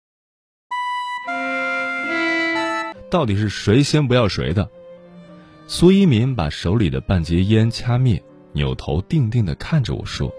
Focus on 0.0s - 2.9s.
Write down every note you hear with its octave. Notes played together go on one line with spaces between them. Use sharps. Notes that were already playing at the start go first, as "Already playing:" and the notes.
B5
C4 F5
E4
A5 E6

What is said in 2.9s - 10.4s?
到底是谁先不要谁的。苏一民把手里的半截烟掐灭，扭头定定地看着我说：“